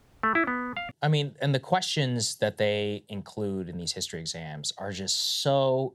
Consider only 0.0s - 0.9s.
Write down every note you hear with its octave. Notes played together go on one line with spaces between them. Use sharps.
A3
E4
B3
F5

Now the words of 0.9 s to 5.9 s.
I mean, and the questions that they include in these history exams are just so